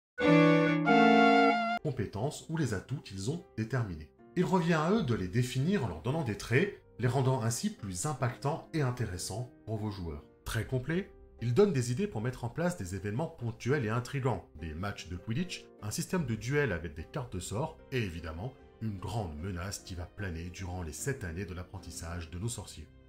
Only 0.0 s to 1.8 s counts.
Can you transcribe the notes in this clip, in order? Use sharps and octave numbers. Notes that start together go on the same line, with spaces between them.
E3 D4 B4 C#5
A3 C#4 A#4 F5 F#5